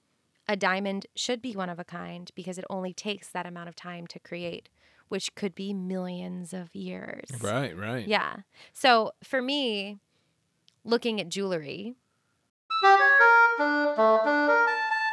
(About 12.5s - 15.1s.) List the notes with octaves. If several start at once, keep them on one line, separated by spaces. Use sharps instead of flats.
E6
G4
C#5
A#4
D4
A3
D4
A#4
A5
A5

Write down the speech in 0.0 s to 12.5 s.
a diamond should be one of a kind because it only takes that amount of time to create, which could be millions of years. right, right. Yeah. So for me, looking at jewelry,